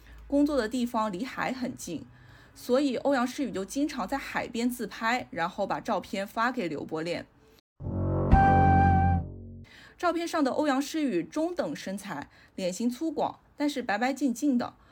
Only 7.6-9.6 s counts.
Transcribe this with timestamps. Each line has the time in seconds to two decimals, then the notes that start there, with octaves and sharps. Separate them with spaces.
7.83 F#1
8.32 F2 C#4 G5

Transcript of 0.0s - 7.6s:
工作的地方离海很近，所以欧阳诗雨就经常在海边自拍，然后把照片发给刘伯恋。